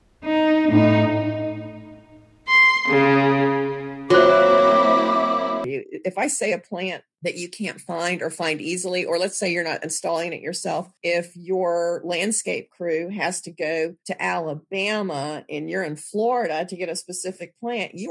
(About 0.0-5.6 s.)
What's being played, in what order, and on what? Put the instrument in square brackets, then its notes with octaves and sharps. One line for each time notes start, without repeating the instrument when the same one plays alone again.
[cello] D#4
A2 D#4
[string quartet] C6
C#3
[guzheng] F#3 [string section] A#3 C4 E4 [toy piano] F#4 C5 [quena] D6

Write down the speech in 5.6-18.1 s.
you. If I say a plant that you can't find or find easily, or let's say you're not installing it yourself, if your landscape crew has to go to Alabama and you're in Florida to get a specific plant, you